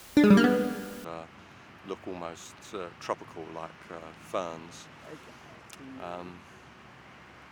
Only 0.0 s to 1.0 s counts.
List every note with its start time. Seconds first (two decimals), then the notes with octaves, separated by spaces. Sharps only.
0.17 D4
0.24 G#3
0.30 G3
0.37 A#3
0.44 B3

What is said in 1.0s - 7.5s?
are, look almost uh, tropical like uh, ferns. Um,